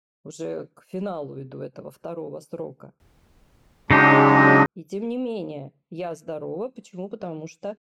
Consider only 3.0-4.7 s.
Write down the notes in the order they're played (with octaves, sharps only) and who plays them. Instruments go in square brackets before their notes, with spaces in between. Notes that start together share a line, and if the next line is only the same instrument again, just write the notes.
[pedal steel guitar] C#3 D#4 G4 [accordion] F#3 G#3 D4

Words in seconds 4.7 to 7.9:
И тем не менее, я здорова. Почему? Потому что